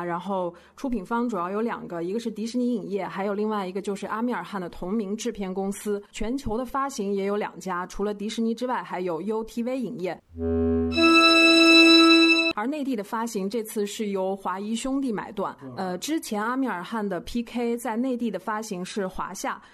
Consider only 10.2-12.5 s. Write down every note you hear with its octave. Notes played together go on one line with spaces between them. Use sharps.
E2
E4 E6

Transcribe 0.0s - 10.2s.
然后出品方主要有两个，一个是迪士尼影业，还有另外一个就是阿米尔汗的同名制片公司。全球的发行也有两家，除了迪士尼之外，还有 UTV 影业。